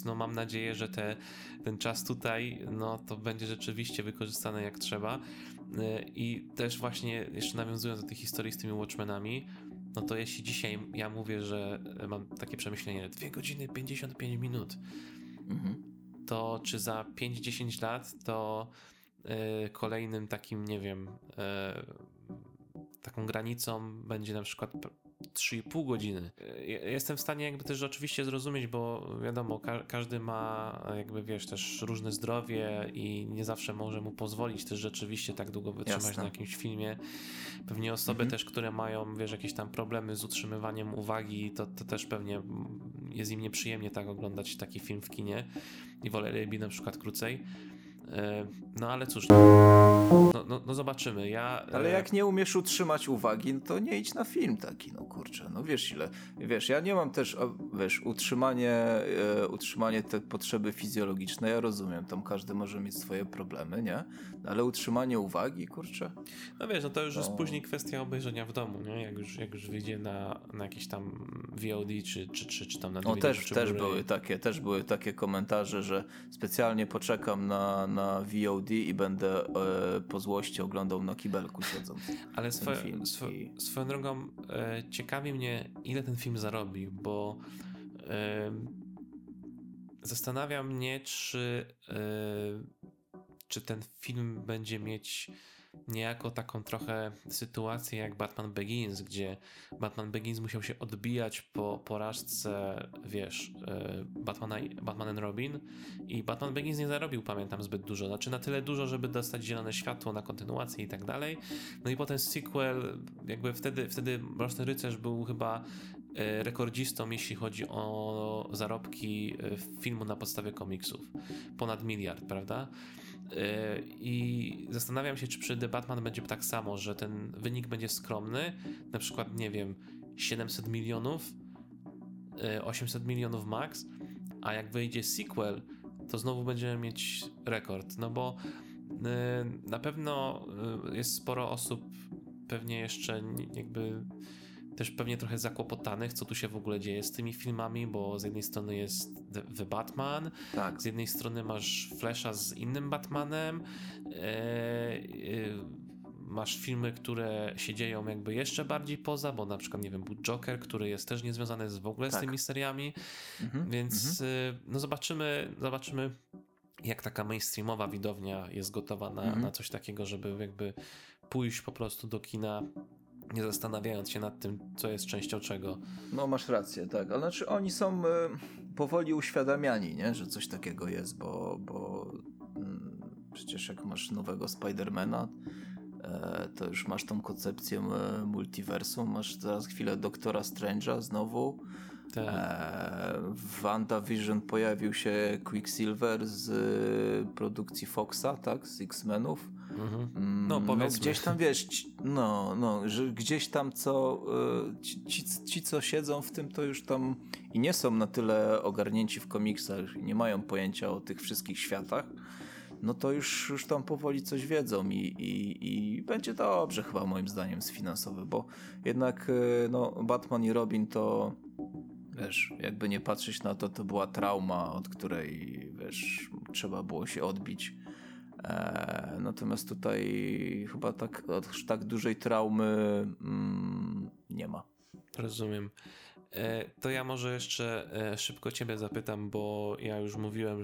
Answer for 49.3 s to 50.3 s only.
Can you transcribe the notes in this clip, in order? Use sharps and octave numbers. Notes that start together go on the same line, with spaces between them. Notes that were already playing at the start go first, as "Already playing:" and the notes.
Already playing: G#2 G#3
F3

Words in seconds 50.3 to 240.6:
no, no, no, zobaczymy. Ja, ale jak nie umiesz utrzymać uwagi, no to nie idź na film taki, no kurczę, no wiesz ile. Wiesz, ja nie mam też, wiesz, utrzymanie, e, utrzymanie te potrzeby fizjologiczne, ja rozumiem, tam każdy może mieć swoje problemy, nie? Ale utrzymanie uwagi, kurczę. No wiesz, no to już no. jest później kwestia obejrzenia w domu, nie? Jak już, jak już wyjdzie na, na jakieś tam VOD, czy, czy, czy, czy tam na DVD, No też, też były takie, też były takie komentarze, że specjalnie poczekam na, na VOD i będę e, po złości oglądał na kibelku siedząc. Ale swo, swo, i... swoją drogą e, ciekawi mnie, ile ten film zarobi, bo e, zastanawia mnie, czy, e, czy ten film będzie mieć niejako taką trochę sytuację jak Batman Begins, gdzie Batman Begins musiał się odbijać po porażce, wiesz, e, Batmana, Batman and Robin i Batman Begins nie zarobił, pamiętam, zbyt dużo. Znaczy na tyle dużo, żeby dostać zielone światło na kontynuację i tak dalej. No i potem sequel, jakby wtedy, wtedy Mroczny Rycerz był chyba e, rekordzistą, jeśli chodzi o zarobki e, filmu na podstawie komiksów. Ponad miliard, prawda? I zastanawiam się, czy przy The Batman będzie tak samo, że ten wynik będzie skromny, na przykład, nie wiem, 700 milionów, 800 milionów max, a jak wyjdzie sequel, to znowu będziemy mieć rekord, no bo na pewno jest sporo osób pewnie jeszcze jakby też pewnie trochę zakłopotanych, co tu się w ogóle dzieje z tymi filmami, bo z jednej strony jest The, Batman, tak. z jednej strony masz Flasha z innym Batmanem, e, e, masz filmy, które się dzieją jakby jeszcze bardziej poza, bo na przykład, nie wiem, był Joker, który jest też niezwiązany z, w ogóle tak. z tymi seriami, mhm. więc mhm. no zobaczymy, zobaczymy jak taka mainstreamowa widownia jest gotowa na, mhm. na coś takiego, żeby jakby pójść po prostu do kina nie zastanawiając się nad tym, co jest częścią czego. No masz rację, tak. Ale znaczy oni są y, powoli uświadamiani, nie? że coś takiego jest, bo, bo y, przecież jak masz nowego Spidermana, y, to już masz tą koncepcję e, multiversum, masz teraz chwilę Doktora Strange'a znowu. Tak. E, w WandaVision pojawił się Quicksilver z produkcji Foxa, tak? Z X-Menów. Mhm. Mm, no, powiedzmy. No, gdzieś tam wiesz, no, no, że gdzieś tam co e, ci, ci, ci, co siedzą w tym, to już tam i nie są na tyle ogarnięci w komiksach nie mają pojęcia o tych wszystkich światach, no to już, już tam powoli coś wiedzą i, i, i będzie dobrze chyba moim zdaniem sfinansowy, bo jednak e, no, Batman i Robin to wiesz, jakby nie patrzeć na to, to była trauma, od której wiesz, trzeba było się odbić E, natomiast tutaj chyba tak, tak dużej traumy mm, nie ma. Rozumiem. E, to ja może jeszcze e, szybko Ciebie zapytam, bo ja już mówiłem,